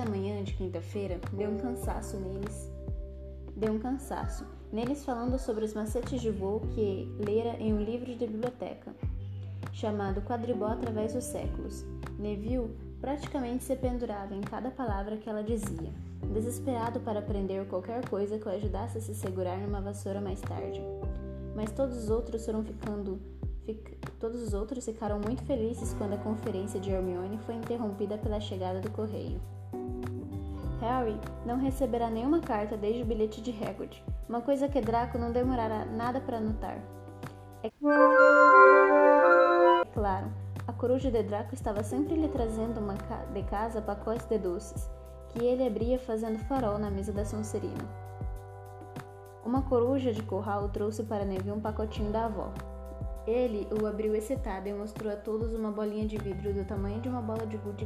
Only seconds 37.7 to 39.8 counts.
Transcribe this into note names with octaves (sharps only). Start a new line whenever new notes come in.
D4
G6
C5
G6
D4 F6
C5
G4
D4
D4
C5
F4 E6
F6
F4 E6
C5
B5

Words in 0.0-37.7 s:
da manhã de quinta-feira, deu um cansaço neles. Deu um cansaço. Neles falando sobre os macetes de voo que lera em um livro de biblioteca chamado Quadribol através dos séculos. Neville praticamente se pendurava em cada palavra que ela dizia, desesperado para aprender qualquer coisa que o ajudasse a se segurar numa vassoura mais tarde. Mas todos os outros foram ficando Fic... Todos os outros ficaram muito felizes quando a conferência de Hermione foi interrompida pela chegada do correio. Harry não receberá nenhuma carta desde o bilhete de Hagrid, uma coisa que Draco não demorará nada para notar. É